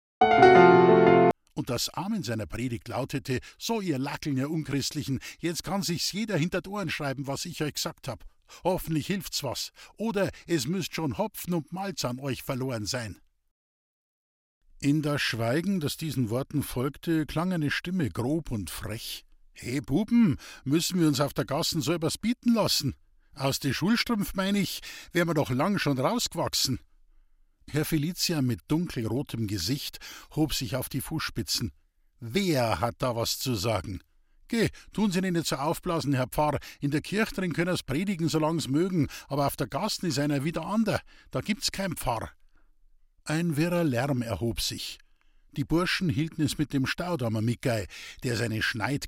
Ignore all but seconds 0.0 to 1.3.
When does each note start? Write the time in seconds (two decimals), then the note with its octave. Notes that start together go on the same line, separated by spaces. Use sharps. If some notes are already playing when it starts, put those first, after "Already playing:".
0.21 A3 F#5
0.31 F5
0.38 C3 F#4 F#5
0.55 F3 F4 F5
0.72 C3
0.89 A3
1.07 C3 F4 F5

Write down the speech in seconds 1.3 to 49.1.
Und das Amen seiner Predigt lautete: So, ihr Lackeln, ihr Unchristlichen, jetzt kann sich's jeder hinter die Ohren schreiben, was ich euch gesagt hab. Hoffentlich hilft's was. Oder es müsst schon Hopfen und Malz an euch verloren sein. In das Schweigen, das diesen Worten folgte, klang eine Stimme grob und frech. He, Buben, müssen wir uns auf der Gassen so etwas bieten lassen? Aus de Schulstrumpf, mein ich, wär wir doch lang schon rausgewachsen. Herr Felician mit dunkelrotem Gesicht hob sich auf die Fußspitzen. Wer hat da was zu sagen? Geh, tun Sie nicht so aufblasen, Herr Pfarr. In der Kirche drin können Sie predigen, solang's mögen, aber auf der Gassen ist einer wieder ander. Da gibt's kein Pfarr. Ein wirrer Lärm erhob sich. Die Burschen hielten es mit dem Staudamer Mickey, der seine Schneid